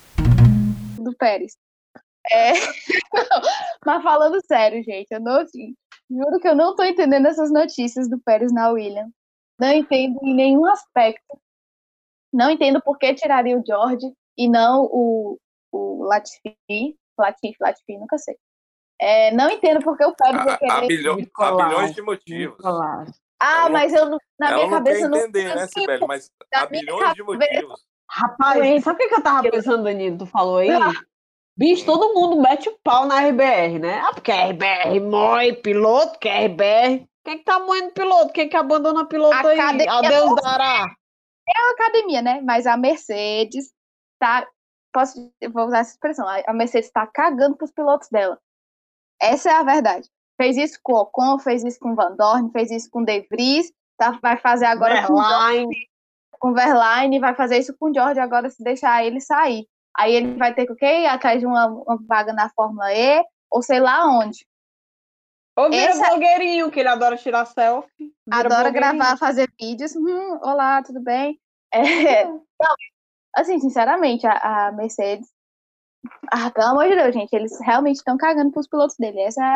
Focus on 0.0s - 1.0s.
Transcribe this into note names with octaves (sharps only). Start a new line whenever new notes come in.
D#3
A#2
F#3
A#2
G#3